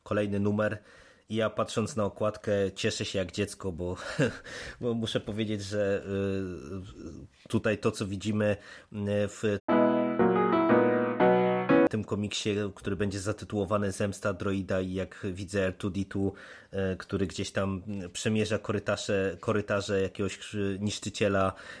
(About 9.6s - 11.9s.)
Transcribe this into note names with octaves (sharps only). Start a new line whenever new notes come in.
B2 G#3 B3 E4
A#2 F#3 A#3
G#4
E4
A#2 G#3 B3 D#4
B2 F#3 B3
E3 B3 C#4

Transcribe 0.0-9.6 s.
kolejny numer ja patrząc na okładkę cieszę się jak dziecko, bo, bo muszę powiedzieć, że y, tutaj to, co widzimy y, w